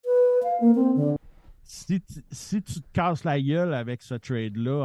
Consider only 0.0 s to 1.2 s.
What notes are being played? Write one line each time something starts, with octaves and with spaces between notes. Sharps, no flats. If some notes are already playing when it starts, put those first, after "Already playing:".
B4
F5
A#3
C4
D3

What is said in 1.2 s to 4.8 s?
si, tu- te casses la gueule avec ce trade-là